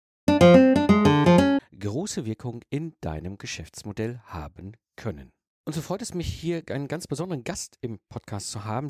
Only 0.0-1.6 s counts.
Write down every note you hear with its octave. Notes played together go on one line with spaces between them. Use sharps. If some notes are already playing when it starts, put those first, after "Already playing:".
D4
F3
C4
D4
G#3
D3
F3
C#4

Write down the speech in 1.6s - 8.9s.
große Wirkung in deinem Geschäftsmodell haben können. Und so freut es mich hier einen ganz besonderen Gast im Podcast zu haben.